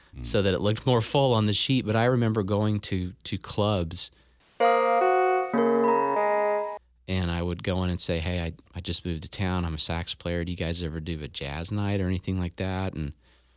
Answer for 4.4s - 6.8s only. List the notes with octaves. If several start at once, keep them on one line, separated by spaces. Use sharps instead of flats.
A#3 C5 F5 D#6
F#4
C#3 A#3 A#4
A#5 B5
G#3